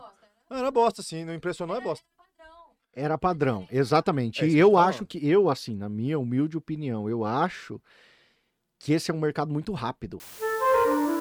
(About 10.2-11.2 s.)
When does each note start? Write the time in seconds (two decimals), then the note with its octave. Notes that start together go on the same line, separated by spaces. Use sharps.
10.40 A4
10.61 C5
10.73 A#4
10.85 D4
11.07 E4